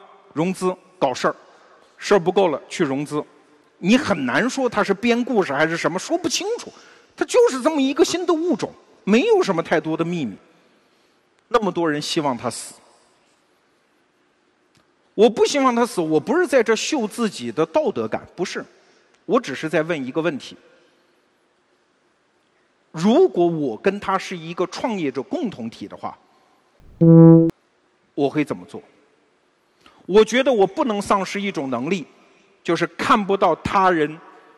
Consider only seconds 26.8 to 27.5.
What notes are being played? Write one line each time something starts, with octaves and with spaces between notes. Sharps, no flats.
E3